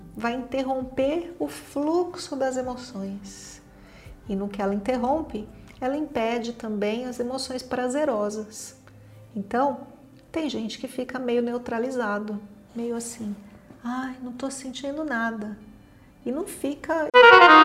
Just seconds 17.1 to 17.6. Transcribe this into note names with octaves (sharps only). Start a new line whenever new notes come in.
B4
A#4
F#4
F4
D#4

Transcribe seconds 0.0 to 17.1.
vai interromper o fluxo das emoções. E no que ela interrompe, ela impede também as emoções prazerosas. Então, tem gente que fica meio neutralizado, meio assim, ai, não estou sentindo nada. E não fica,